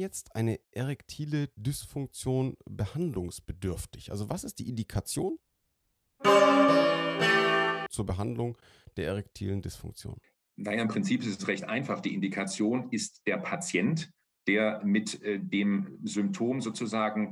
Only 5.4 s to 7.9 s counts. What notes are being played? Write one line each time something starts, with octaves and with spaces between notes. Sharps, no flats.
G3 C#4 C5 D5
E3
E3 A3 G4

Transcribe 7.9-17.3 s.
zur Behandlung der erektilen Dysfunktion? Naja, im Prinzip ist es recht einfach. Die Indikation ist der Patient, der mit äh, dem Symptom sozusagen